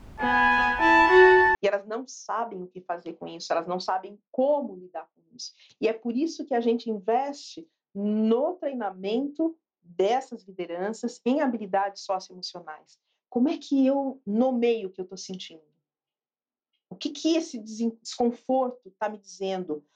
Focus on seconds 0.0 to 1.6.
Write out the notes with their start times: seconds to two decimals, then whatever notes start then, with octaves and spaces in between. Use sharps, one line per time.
0.20 B3 G#5
0.79 E4 A5
1.08 F#4 A5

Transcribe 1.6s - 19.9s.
E elas não sabem o que fazer com isso, elas não sabem como lidar com isso. E é por isso que a gente investe no treinamento dessas lideranças em habilidades socioemocionais. Como é que eu nomeio o que eu estou sentindo? O que, que esse desconforto está me dizendo?